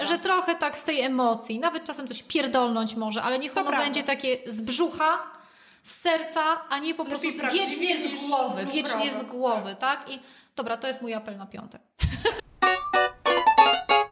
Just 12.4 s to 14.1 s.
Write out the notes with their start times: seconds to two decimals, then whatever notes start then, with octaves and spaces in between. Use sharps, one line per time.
12.62 F#4 C#5 D6
12.93 F#4 B4 D5
13.26 F4 B4 D5 C#6
13.37 B5
13.46 A5
13.58 C#5 A5
13.61 G#4
13.66 F5
13.73 F#5
13.89 G#4 C#5 F5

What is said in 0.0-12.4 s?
Że trochę tak z tej emocji, nawet czasem coś pierdolnąć może, ale niech To ono prawda. będzie takie z brzucha, z serca, a nie po prostu Lepiej prawdziwie wiecznie z głowy, wiecznie z głowy, tak? I dobra, to jest mój apel na piątek.